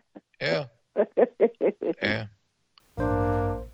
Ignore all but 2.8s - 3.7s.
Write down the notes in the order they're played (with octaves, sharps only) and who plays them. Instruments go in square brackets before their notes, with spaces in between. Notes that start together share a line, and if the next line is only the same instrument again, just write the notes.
[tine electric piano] A1 C5 [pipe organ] G2 [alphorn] A#3 [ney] D4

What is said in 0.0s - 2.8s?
Yeah. Yeah.